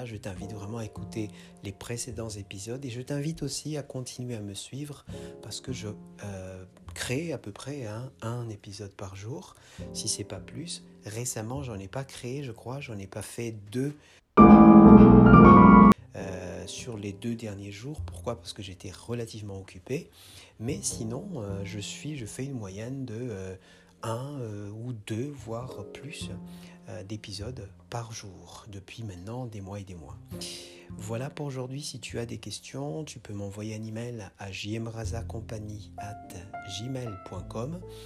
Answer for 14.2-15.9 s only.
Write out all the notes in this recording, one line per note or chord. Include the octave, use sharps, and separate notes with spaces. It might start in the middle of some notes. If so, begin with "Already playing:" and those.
A1 A2 G#3 D6
B1 B2 A3
F6
G#1 F#2 F3 G#3 D6
C#6
B5
B5